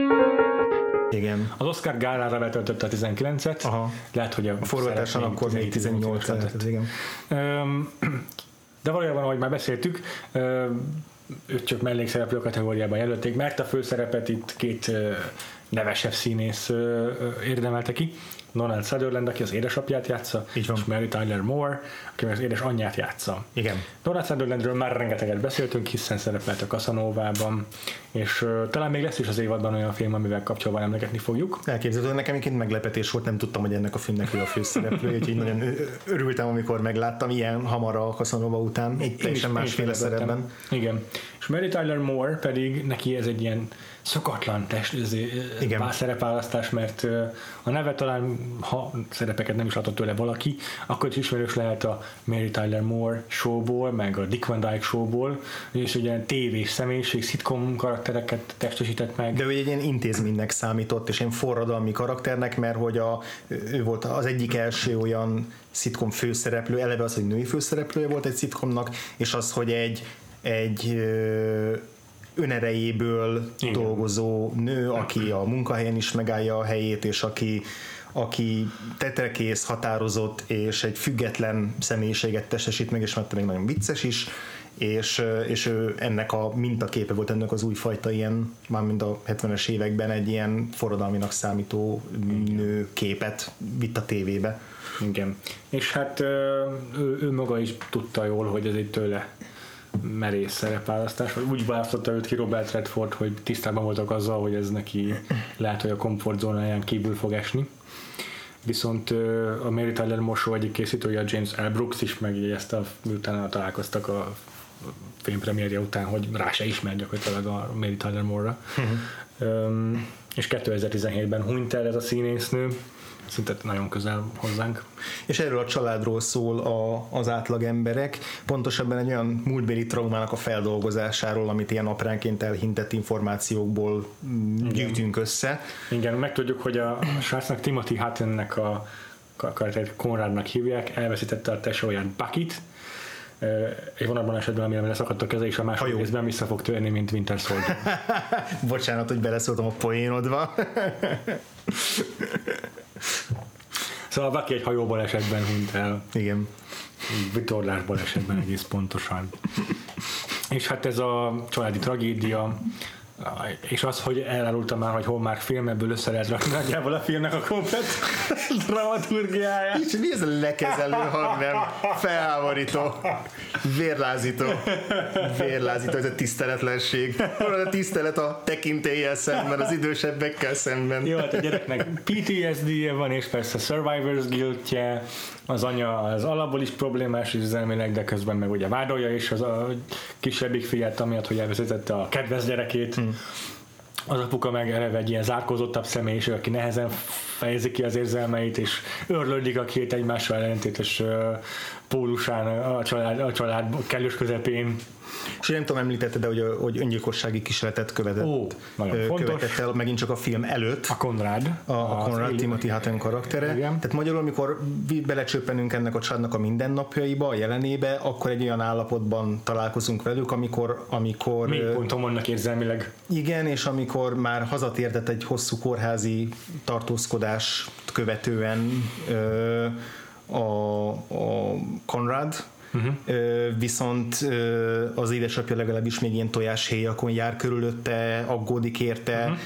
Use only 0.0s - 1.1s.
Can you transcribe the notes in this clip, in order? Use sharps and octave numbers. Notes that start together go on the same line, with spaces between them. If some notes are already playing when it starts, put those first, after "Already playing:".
Already playing: C#4 C#5
A#4
C4 C5
A#4
A#4
G#4
G#4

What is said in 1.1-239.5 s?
Igen. Az Oscar gálára betöltötte a 19-et, Aha. lehet, hogy a, a forgatáson akkor még 18 lehetett, igen. De valójában, ahogy már beszéltük, őt csak mellékszereplő kategóriában jelölték, mert a főszerepet itt két nevesebb színész érdemelte ki. Donald Sutherland, aki az édesapját játsza, Így van. és Mary Tyler Moore, aki az édesanyját játsza. Igen. Donald Sutherlandről már rengeteget beszéltünk, hiszen szerepelt a Casanova-ban, és uh, talán még lesz is az évadban olyan film, amivel kapcsolatban emlegetni fogjuk. Elképzelhető, nekem egyébként meglepetés volt, nem tudtam, hogy ennek a filmnek ő a főszereplő, úgyhogy nagyon örültem, amikor megláttam ilyen hamar a Casanova után, egy teljesen másféle szerepben. Igen. És Mary Tyler Moore pedig neki ez egy ilyen szokatlan test, Igen. szerepválasztás, mert a neve talán, ha szerepeket nem is látott tőle valaki, akkor is ismerős lehet a Mary Tyler Moore showból, meg a Dick Van Dyke showból, és ilyen tévés személyiség, sitcom karaktereket testesített meg. De ő egy ilyen intézménynek számított, és egy forradalmi karakternek, mert hogy a, ő volt az egyik első olyan szitkom főszereplő, eleve az, hogy női főszereplője volt egy szitkomnak, és az, hogy egy egy önerejéből Igen. dolgozó nő, aki a munkahelyen is megállja a helyét, és aki, aki tetrekész, határozott, és egy független személyiséget testesít meg, és mert még nagyon vicces is, és, és ő ennek a mintaképe volt ennek az újfajta ilyen, mármint a 70-es években egy ilyen forradalminak számító nő képet vitt a tévébe. Igen. És hát ő, ő maga is tudta jól, hogy ez egy tőle merész szerepválasztás, vagy úgy választotta őt ki Robert Redford, hogy tisztában voltak azzal, hogy ez neki lehet, hogy a komfortzónáján kívül fog esni. Viszont a Mary Tyler Morsó egyik készítője, James L. Brooks is megjegyezte, miután találkoztak a filmpremierje után, hogy rá se ismer gyakorlatilag a Mary Tyler Moore-ra. Uh-huh. Um, és 2017-ben hunyt el ez a színésznő, szinte nagyon közel hozzánk. És erről a családról szól a, az átlag emberek, pontosabban egy olyan múltbéli traumának a feldolgozásáról, amit ilyen apránként elhintett információkból Igen. gyűjtünk össze. Igen, megtudjuk, hogy a srácnak Timothy Huttonnek a karaktert Konrádnak hívják, elveszítette a tesóját Buckit, egy van abban esetben, amire leszakadt a keze, és a második részben vissza fog törni, mint Winter Soldier. Bocsánat, hogy beleszóltam a poénodba. Szóval Baki egy hajóból esetben hunyt el. Igen. Vitorlásban esetben egész pontosan. és hát ez a családi tragédia, és az, hogy elárultam már, hogy hol már film, ebből össze lehet rakni nagyjából a filmnek a komplet dramaturgiáját. És mi ez a lekezelő hang, nem? Felháborító. Vérlázító. Vérlázító, ez a tiszteletlenség. Hol a tisztelet a tekintélyel szemben, az idősebbekkel szemben. Jó, hát a gyereknek PTSD-je van, és persze Survivor's guiltje, az anya az alapból is problémás üzelmének, de közben meg ugye vádolja is az a kisebbik fiát, amiatt, hogy elvezetette a kedves gyerekét. Hmm. Az apuka meg eleve egy ilyen zárkózottabb személyiség, aki nehezen fejezi ki az érzelmeit, és örlődik a két egymással ellentétes pólusán a család, a család kellős közepén. És nem tudom, említette, de hogy, hogy öngyilkossági kísérletet követett, Ó, követett el megint csak a film előtt. A Konrad. A, a Konrad, az Timothy Hutton karaktere. Igen. Tehát magyarul, amikor belecsöppenünk ennek a családnak a mindennapjaiba, a jelenébe, akkor egy olyan állapotban találkozunk velük, amikor... amikor Még ponton vannak érzelmileg. Igen, és amikor már hazatértett egy hosszú kórházi tartózkodás követően ö, a, a Konrad, Uh-huh. Viszont az édesapja legalábbis még ilyen tojáshéjakon jár körülötte, aggódik érte, uh-huh.